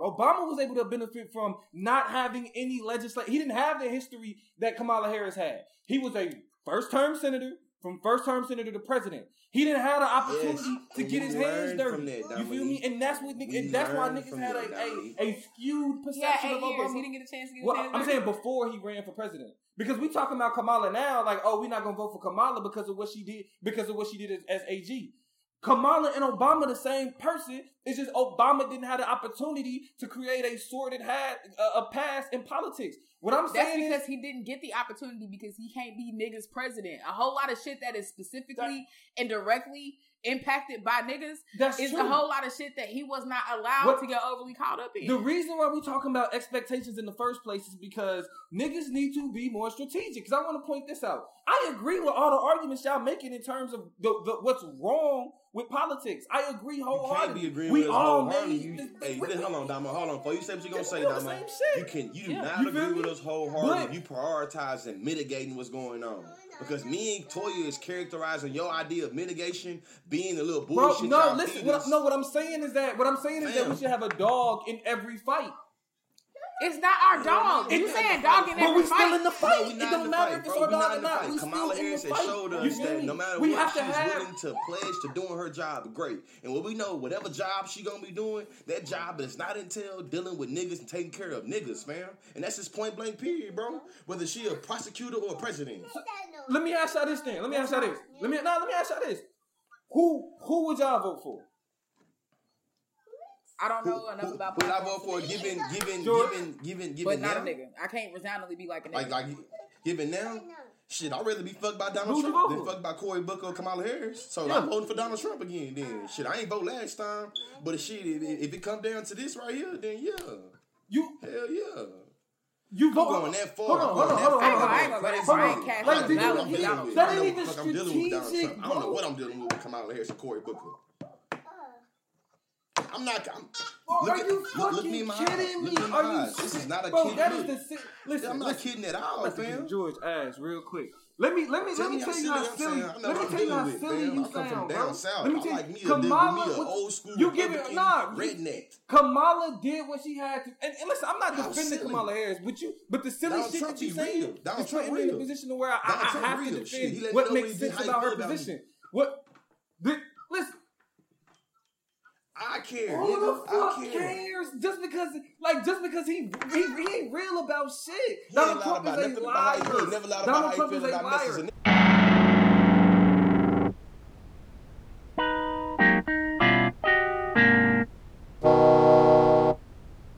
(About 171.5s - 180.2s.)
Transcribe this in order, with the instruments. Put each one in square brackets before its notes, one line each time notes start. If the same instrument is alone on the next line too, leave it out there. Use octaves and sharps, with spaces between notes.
[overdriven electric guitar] G#2 F#3
[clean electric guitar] D#4 B4
F#3 G#3 A#3 C#4 D#4 G4
D#4
B2 G3 C#4 E4 F4 D5
F#4 G4 D#5
G#2 C3 A#3 D4
[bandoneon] B2 D#3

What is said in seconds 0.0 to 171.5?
Obama was able to benefit from not having any legislation. He didn't have the history that Kamala Harris had. He was a first term senator. From first term senator to president, he didn't have the opportunity Yes, to get his hands dirty. from that, you feel me? And that's what niggas, and that's why niggas had that, a, a, a skewed perception eight of years. Obama. He didn't get a chance to get his Well, hands I'm dirty. saying before he ran for president, because we talking about Kamala now, like, oh, we're not gonna vote for Kamala because of what she did, because of what she did as, as AG. Kamala and Obama the same person. It's just Obama didn't have the opportunity to create a sordid hat, uh, a past in politics. What I'm That's because is, he didn't get the opportunity because he can't be niggas president. A whole lot of shit that is specifically and directly impacted by niggas That's is true. a whole lot of shit that he was not allowed what, to get overly caught up in. The reason why we talking about expectations in the first place is because niggas need to be more strategic. Because I want to point this out. I agree with all the arguments y'all making in terms of the, the, what's wrong with politics. I agree wholeheartedly. You can't be agreeing we with all wholeheartedly. You, hey, we, hold on, Damo. Hold on. Before you say what you're gonna say, Damo, you can you do yeah. not you agree with us wholeheartedly. But, you prioritizing mitigating what's going on. Because me and Toya is characterizing your idea of mitigation being a little bullshit. Bro, no, listen. What, no, what I'm saying is that what I'm saying is Damn. that we should have a dog in every fight. It's not our dog. You saying dog in every But we still in the fight. No, it don't matter if it's our dog or not. We Kamala Harris has showed us that no matter we what, she's have... willing to pledge to doing her job. Great. And what we know, whatever job she gonna be doing, that job does not entail dealing with niggas and taking care of niggas, fam. And that's just point blank period, bro. Whether she a prosecutor or a president. Let me ask y'all this thing. Let me ask y'all this. Let me no. Let me ask y'all this. Who who would y'all vote for? I don't know enough who, about. Who I vote for? Given, given, given, given, given. But not now? a nigga. I can't resoundingly be like a nigga. Like, like, given now. Shit, I'd rather be fucked by Donald Who's Trump than fucked by Cory Booker or Kamala Harris. So yeah. I'm voting for Donald Trump again. Then shit, I ain't vote last time, but shit, if, if it come down to this right here, then yeah, you hell yeah. You vote going that far. Hold on, hold on, hold on. I ain't gonna go I ain't cash That ain't even strategic. I don't know what I'm dealing with with Kamala Harris and Cory Booker. I'm not. I'm, oh, look are at, you look, fucking look me in my kidding me? Look are you? This is not a bro, kid. That is the listen. I'm not listen, kidding at all, I'm fam. George ass real quick. Let me let me tell let me tell you how silly. Let me tell you how silly you sound, bro. Let me tell you, Kamala, old school you give it nah redneck. Kamala did what she had to, and, and listen, I'm not defending Kamala Harris, but you, but the silly shit that you saying is putting me in a position where I, I have to defend what makes sense about her position. What? I care. Who nigga. the fuck I care. cares? Just because, like, just because he he, he ain't real about shit. He Donald Trump is a liar. He never lied about Donald Trump is a liar.